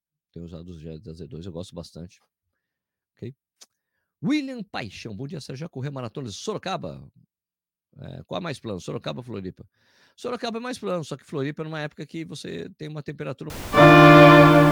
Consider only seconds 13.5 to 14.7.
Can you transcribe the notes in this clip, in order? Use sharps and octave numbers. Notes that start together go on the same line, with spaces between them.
D#3 D4 F4 D5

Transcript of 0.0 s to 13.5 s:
Tenho usado os géis da Z2, eu gosto bastante. Ok? William Paixão, bom dia, Sérgio. Já correu maratona de Sorocaba? É, qual é mais plano? Sorocaba ou Floripa? Sorocaba é mais plano, só que Floripa é numa época que você tem uma temperatura